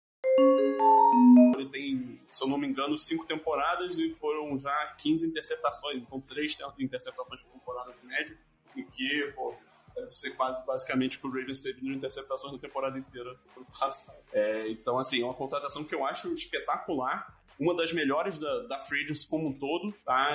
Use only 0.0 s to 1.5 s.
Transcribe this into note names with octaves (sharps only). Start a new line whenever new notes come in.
C5
C#4
G#4
A5
A#5
B3
D#5